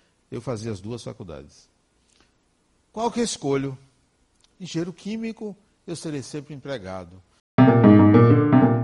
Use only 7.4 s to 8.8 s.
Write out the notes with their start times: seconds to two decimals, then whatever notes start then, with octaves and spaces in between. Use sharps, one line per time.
7.58 C3
7.67 A#2
7.84 G#2
7.99 G#2
8.14 A#2
8.30 D3
8.52 C3
8.61 A#2